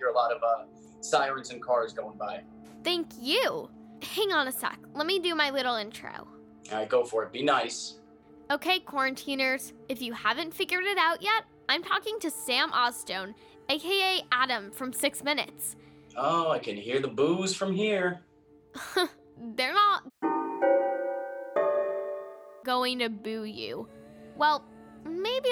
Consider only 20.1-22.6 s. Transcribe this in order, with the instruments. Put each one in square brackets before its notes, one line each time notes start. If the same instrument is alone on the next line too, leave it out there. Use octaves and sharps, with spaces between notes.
[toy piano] C#4 E4 G4 A4 A5
F4 C5 C#5 G5
G4 A4 D5 E5 A5 D#6